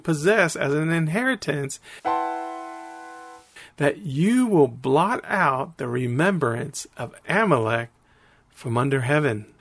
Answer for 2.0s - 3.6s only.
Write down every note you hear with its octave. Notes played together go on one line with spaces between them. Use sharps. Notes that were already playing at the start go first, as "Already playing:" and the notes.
E4 B4 F#5 G5 A5 C6